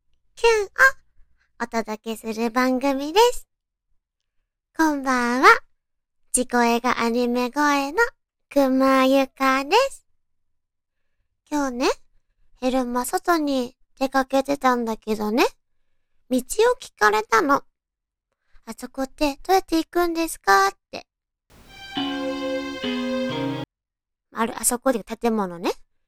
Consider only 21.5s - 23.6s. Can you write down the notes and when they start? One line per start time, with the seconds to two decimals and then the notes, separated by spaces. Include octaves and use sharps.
21.64 G5
21.97 C#4 F4 C5 F#5
22.84 B3 G#4
23.29 C3 D#3 C#4 A#4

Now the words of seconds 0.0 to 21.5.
キュンをお届けする番組です。こんばんは。自己絵がアニメ声のくまゆかです。今日ね、昼間外に出かけてたんだけどね、道を聞かれたの。あそこってどうやって行くんですかって。